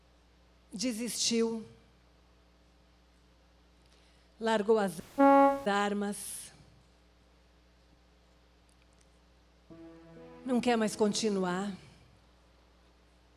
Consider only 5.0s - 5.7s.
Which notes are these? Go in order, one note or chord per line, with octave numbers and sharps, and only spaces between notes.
C#4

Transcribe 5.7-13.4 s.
armas, não quer mais continuar.